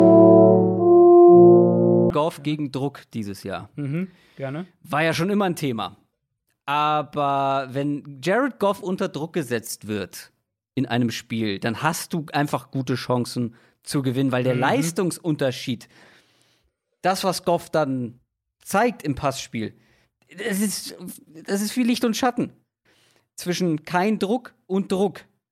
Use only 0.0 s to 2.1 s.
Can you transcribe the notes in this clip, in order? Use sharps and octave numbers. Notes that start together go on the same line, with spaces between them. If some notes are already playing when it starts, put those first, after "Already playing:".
Already playing: A2 F#3 E4
F4
A#2 F3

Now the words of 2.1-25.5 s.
Goff gegen Druck dieses Jahr. Mhm, gerne. War ja schon immer ein Thema. Aber wenn Jared Goff unter Druck gesetzt wird in einem Spiel, dann hast du einfach gute Chancen zu gewinnen, weil der mhm. Leistungsunterschied, das, was Goff dann zeigt im Passspiel, das ist, das ist viel Licht und Schatten. zwischen kein Druck und Druck.